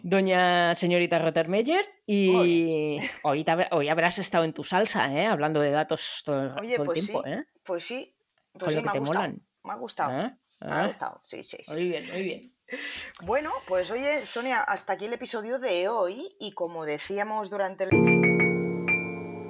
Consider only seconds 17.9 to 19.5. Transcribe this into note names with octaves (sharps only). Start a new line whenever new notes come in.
C#3 F3 A#3 D7
D7
C#7
C#7
D7